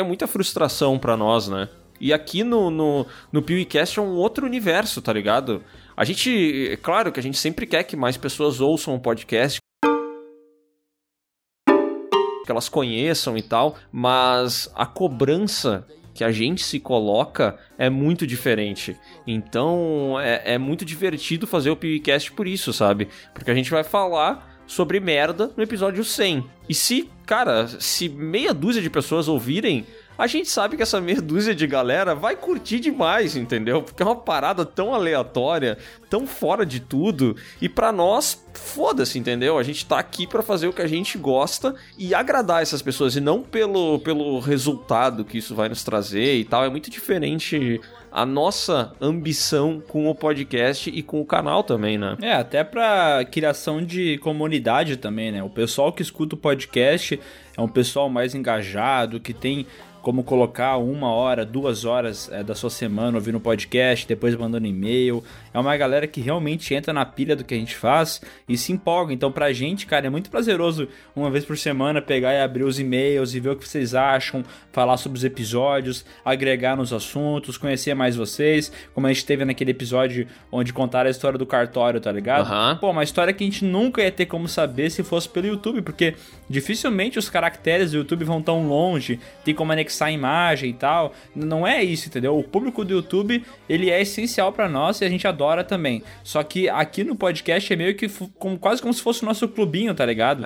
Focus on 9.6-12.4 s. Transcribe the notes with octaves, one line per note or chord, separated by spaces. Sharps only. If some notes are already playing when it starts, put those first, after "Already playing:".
D4 A#4 D6
C#4 D4 E4 G4 G#4 D5
G4 G#4 A#5 C6